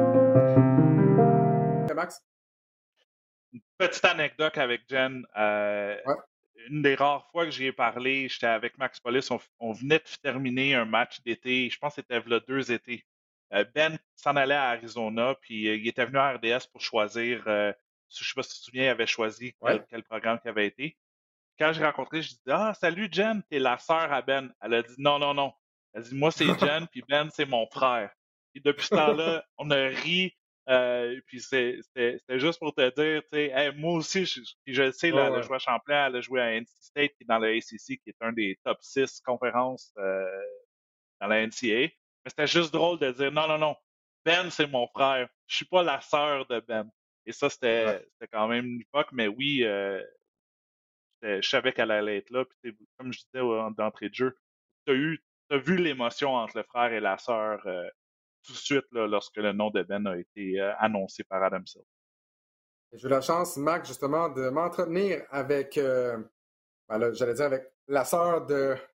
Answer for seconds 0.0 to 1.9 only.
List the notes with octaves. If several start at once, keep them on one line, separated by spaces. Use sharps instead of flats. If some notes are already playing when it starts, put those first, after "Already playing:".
Already playing: A#2 C4 F4
C4
C3
C3
D#3
G3
A#3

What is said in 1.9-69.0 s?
Max? Une petite anecdote avec Jen. Euh, une des rares fois que j'y ai parlé, j'étais avec Max Polis. On, venait de terminer un match d'été. Je pense que c'était là deux étés. Euh, ben s'en allait à Arizona, puis il était venu à RDS pour choisir je ne sais pas si tu te souviens, il avait choisi quel, programme qui avait été. Quand j'ai rencontré, je dis Ah, salut Jen, t'es la sœur à Ben. Elle a dit Non, non, non. Elle dit Moi, c'est Jen, puis Ben, c'est mon frère. Et depuis ce temps-là, on a ri. Euh, puis c'était juste pour te dire, tu sais, moi aussi, je, je sais, là, elle a joué à Champlain, elle a joué à NC State, qui est dans le ACC, qui est un des top 6 conférences euh, dans la NCA. Mais c'était juste drôle de dire, non, non, non, Ben, c'est mon frère. Je suis pas la sœur de Ben. Et ça, c'était quand même une époque, mais oui, euh, je savais qu'elle allait être là. Puis, comme je disais d'entrée de jeu, tu as, as vu l'émotion entre le frère et la sœur euh, tout de suite là, lorsque le nom de Ben a été euh, annoncé par Adam Silver? J'ai eu la chance, Mac, justement, de m'entretenir avec, ben j'allais dire avec la sœur de